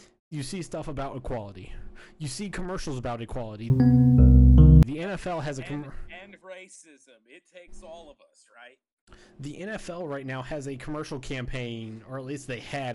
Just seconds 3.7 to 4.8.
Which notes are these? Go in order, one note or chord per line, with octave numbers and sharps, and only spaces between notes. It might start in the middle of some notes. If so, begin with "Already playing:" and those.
Already playing: C3
B3
C2
D#3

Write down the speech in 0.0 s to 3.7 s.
you see stuff about equality. You see commercials about equality.